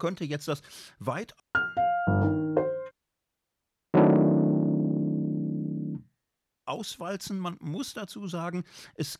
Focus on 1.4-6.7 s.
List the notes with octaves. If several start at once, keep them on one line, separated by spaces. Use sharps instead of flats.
F6
F5
G1
D#3
C5
D#3 F#3 A3 C4 D4 E4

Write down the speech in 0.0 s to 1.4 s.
könnte jetzt das weit